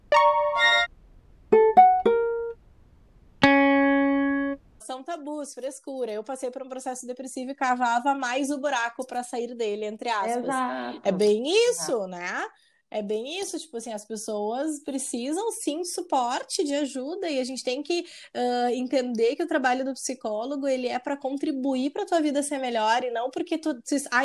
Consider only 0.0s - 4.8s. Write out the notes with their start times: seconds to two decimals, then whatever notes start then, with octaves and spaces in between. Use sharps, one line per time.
0.12 D5 A#5 C#6
0.56 F5 A#6
1.52 A4
1.77 F#5
2.05 A#4
3.43 C#4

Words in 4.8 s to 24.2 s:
são tabus, frescura. Eu passei por um processo depressivo e cavava mais o buraco para sair dele, entre aspas. Exato. É bem isso, Exato. né? É bem isso, tipo assim, as pessoas precisam sim de suporte, de ajuda, e a gente tem que uh, entender que o trabalho do psicólogo ele é para contribuir para tua vida ser melhor e não porque tu ah,